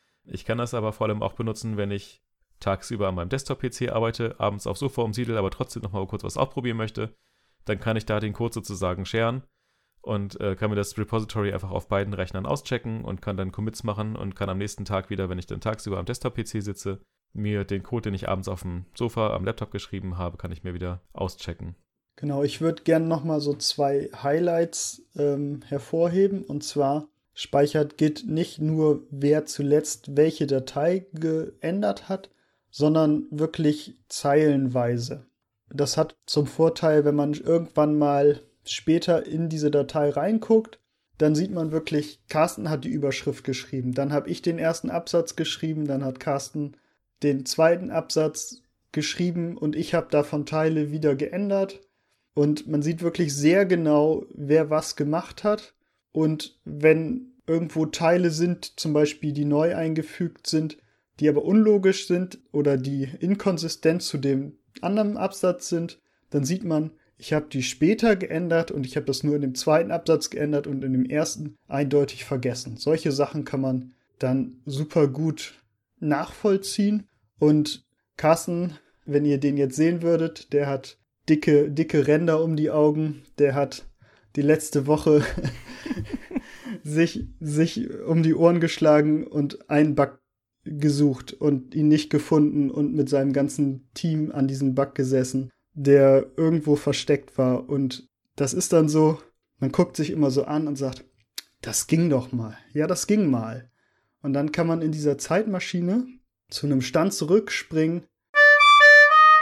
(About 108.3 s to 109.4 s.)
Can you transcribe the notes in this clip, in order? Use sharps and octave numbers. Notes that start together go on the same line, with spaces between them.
D5
D6
D5
D#5